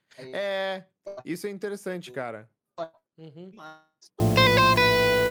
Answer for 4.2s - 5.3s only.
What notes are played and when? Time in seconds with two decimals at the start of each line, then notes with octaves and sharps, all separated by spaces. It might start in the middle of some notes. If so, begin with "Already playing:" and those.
Already playing: A#1 A2 F3
4.37 C5
4.47 B4
4.57 C5
4.77 B4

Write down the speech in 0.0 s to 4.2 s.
É, isso é interessante, cara. Uhum. Mas-